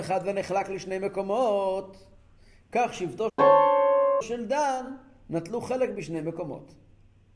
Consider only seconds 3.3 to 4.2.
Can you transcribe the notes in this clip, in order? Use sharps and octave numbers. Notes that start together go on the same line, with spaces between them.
C5 C#5 A5 C#6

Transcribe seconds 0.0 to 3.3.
אחד ונחלק לשני מקומות. כך שבטו